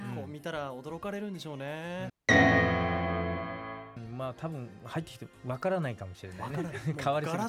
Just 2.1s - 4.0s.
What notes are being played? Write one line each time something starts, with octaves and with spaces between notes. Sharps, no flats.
A1 F2 A2 B3 D#5 A#6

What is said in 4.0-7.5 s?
うん。まあ多分入ってきてわからないかもしれないね。変わりすぎちゃって。